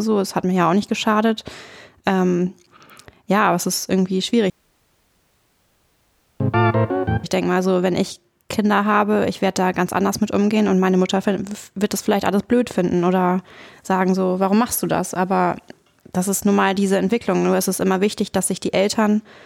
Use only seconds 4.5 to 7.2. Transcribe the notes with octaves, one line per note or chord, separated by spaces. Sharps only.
G#2 C3
A2 F4 F5 A5 D6
A2 E4 A#4 C5
C#4 F#4
E2 A2 G5